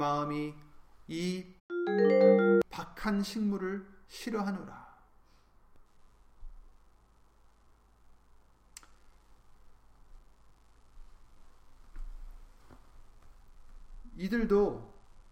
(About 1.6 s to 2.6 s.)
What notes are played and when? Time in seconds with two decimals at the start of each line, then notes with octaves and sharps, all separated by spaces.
1.70 F4
1.87 G3 G#4
1.99 A#4
2.05 D4
2.10 C5
2.21 G3 A#4
2.39 F4